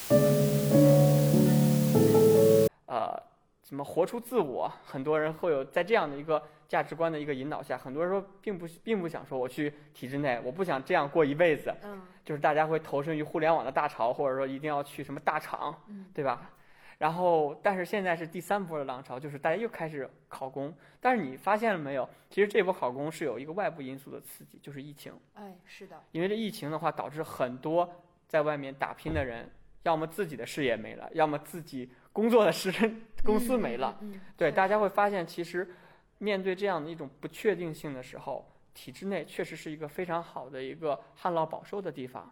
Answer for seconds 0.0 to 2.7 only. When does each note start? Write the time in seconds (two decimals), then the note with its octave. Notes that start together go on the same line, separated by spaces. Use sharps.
0.10 D2 C#3 G#3 B3 D5
0.71 D2 D3 A3 C#5
1.33 D2 D3 F#3 A3
1.94 A1 A2 G#3 B3 A4
2.14 A4
2.35 C#5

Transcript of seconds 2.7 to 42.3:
呃什么活出自我。很多人会有在这样的一个价值观的一个引导下，很多人说并不并不想说我去体制内，我不想这样过一辈子。嗯就是大家会投身于互联网的大潮，或者说一定要去什么大厂，嗯对吧？然后，但是现在是第三波的浪潮，就是大家又开始考公。但是你发现了没有？其实这波考公是有一个外部因素的刺激，就是疫情。哎，是的，因为这疫情的话，导致很多在外面打拼的人，要么自己的事业没了，要么自己工作的时公司没了。嗯，嗯嗯对，大家会发现，其实面对这样的一种不确定性的时候，体制内确实是一个非常好的一个旱涝保收的地方。